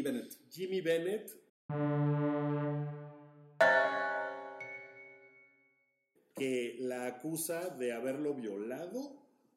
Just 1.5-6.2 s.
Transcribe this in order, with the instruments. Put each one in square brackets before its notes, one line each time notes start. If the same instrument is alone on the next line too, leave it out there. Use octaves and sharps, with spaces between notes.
[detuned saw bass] D3
[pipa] C3 C#4 [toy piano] D#5 [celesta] F#6
[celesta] C#7